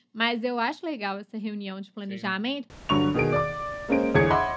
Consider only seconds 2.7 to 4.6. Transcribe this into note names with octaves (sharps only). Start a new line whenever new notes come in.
G2 D3 F#3 C#6 F7
B2 D#3 G#4 D7
D5 D6
G#3 A#3 C#4 C5 D7
G1 E2 G#4 G#6 C#7
D#5 E5 F#5 B5 C6 D6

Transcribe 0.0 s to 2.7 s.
Mas eu acho legal essa reunião de planejamento, Sim.